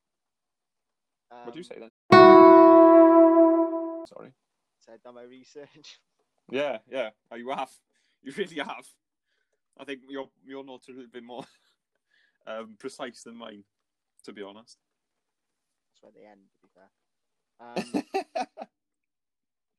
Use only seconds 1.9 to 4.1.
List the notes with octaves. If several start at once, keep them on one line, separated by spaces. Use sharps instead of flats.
E4 F#4